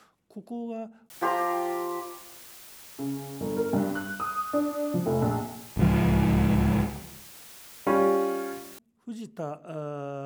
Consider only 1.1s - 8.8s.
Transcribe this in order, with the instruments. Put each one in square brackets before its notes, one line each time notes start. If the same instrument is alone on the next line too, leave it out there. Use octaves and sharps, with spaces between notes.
[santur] F3 G4 C5 A#5
[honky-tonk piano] C#3
G1
A#4
G2
F#6
D#6
D4
F3
F1
A#1
[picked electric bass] D1 C#2 F3
[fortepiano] G3 C#4 F4